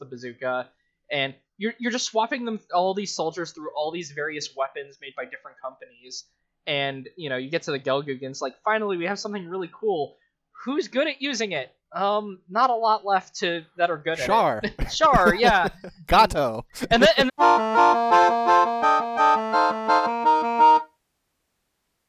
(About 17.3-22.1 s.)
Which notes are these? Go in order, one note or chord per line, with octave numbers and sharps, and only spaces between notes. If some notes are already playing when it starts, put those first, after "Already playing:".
D4 F4 A#4
A3
D4 F4 A#4
A#3
F4 A4 C5
A#3
F4 A4 C5
A#3
D4 A4 D#5 G5
A#3
D4 A4 D#5 G5
A3
D#4 A4 C5 F5
A3
D#4 A4 C5 F5
A#3
D#4 A#4
A#3
D#4 A#4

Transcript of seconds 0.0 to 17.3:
the bazooka. And you're, you're just swapping them all these soldiers through all these various weapons made by different companies. And you know you get to the it's like finally we have something really cool. Who's good at using it? Um not a lot left to that are good Char, at it. Char yeah. Gato. and then and